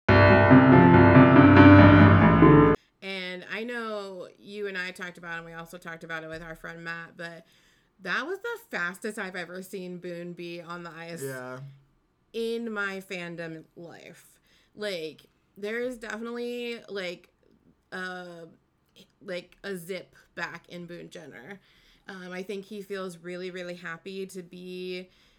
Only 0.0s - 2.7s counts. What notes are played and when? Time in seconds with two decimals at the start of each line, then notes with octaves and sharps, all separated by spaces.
0.09 C2
0.30 C2
0.51 C3
0.72 F3
0.94 C2
1.15 C3
1.36 G2
1.56 G2
1.78 A1
1.99 A1
2.21 A1
2.42 D3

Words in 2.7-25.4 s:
and I know you and I talked about it, and we also talked about it with our friend Matt, but that was the fastest I've ever seen Boone be on the ice yeah in my fandom life. Like there is definitely like uh like a zip back in Boone Jenner. Um, I think he feels really really happy to be